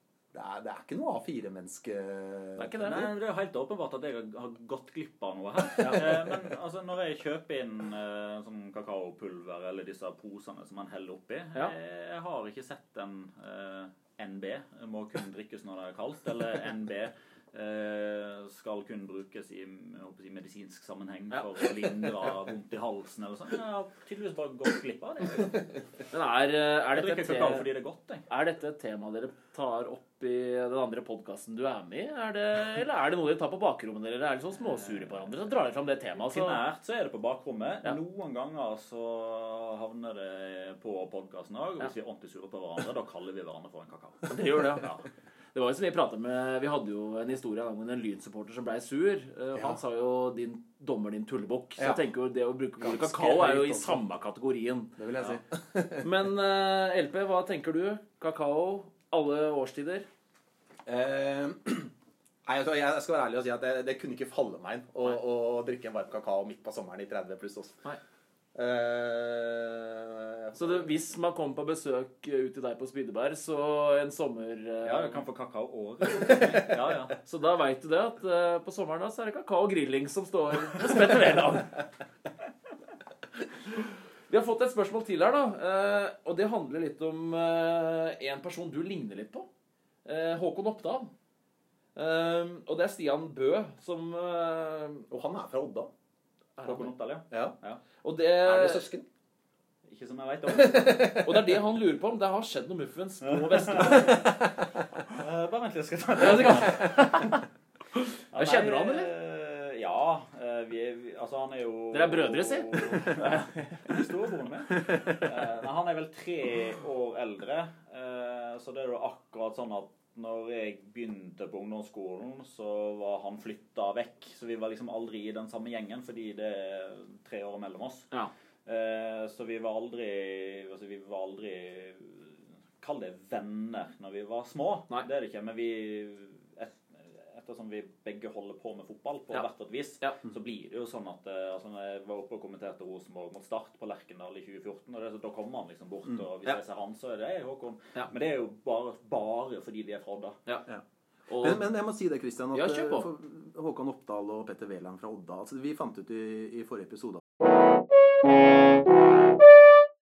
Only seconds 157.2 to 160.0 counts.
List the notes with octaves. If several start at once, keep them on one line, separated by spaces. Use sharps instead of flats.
D#3 F#3 A3 B3 E4 B4
C#5
E2 C#3 C#4
C2 E3 F#4
D5